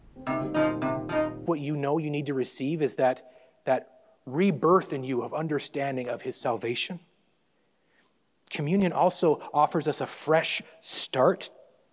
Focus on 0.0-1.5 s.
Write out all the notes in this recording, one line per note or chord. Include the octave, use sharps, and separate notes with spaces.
C4
C3 A#3 D#4
G3 C4
A#2 D#3 F3 D#4
A#2
C3
F3 D#4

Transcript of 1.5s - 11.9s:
what you know you need to receive is that, that rebirth in you of understanding of his salvation. Communion also offers us a fresh start